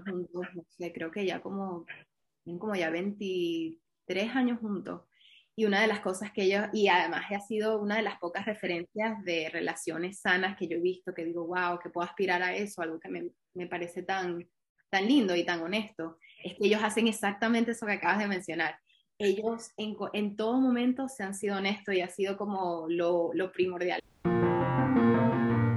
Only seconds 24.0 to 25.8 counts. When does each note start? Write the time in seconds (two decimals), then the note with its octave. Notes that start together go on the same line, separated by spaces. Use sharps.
24.25 A#2 F3
24.42 F2 F3
24.60 F2 C3
24.78 G2 C4
24.96 A#2 A#3
25.14 C3 A#3
25.32 A#2 A#3
25.49 G2 A#2